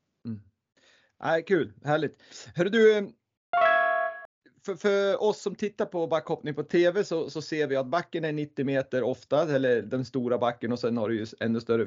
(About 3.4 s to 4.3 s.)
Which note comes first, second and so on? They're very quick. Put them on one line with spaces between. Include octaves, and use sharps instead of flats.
F5 C#6 E5 G#6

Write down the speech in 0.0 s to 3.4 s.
Mm. Nej, kul, härligt. Hörru du, eh,